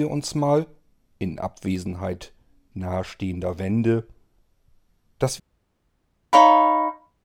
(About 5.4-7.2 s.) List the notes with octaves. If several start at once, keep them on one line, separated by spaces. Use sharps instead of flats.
D#4 C#5 F5 B5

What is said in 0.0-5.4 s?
wir uns mal, in Abwesenheit nahestehender Wände, dass